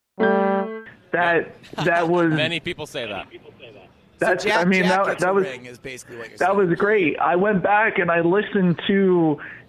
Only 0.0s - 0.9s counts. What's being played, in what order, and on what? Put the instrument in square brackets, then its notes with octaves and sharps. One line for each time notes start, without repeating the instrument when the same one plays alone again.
[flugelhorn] G3 [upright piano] A3 G6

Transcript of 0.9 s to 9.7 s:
That that was Many people say that. that's so Jack, I mean Jack that that was is basically what you're that saying. was great. I went back and I listened to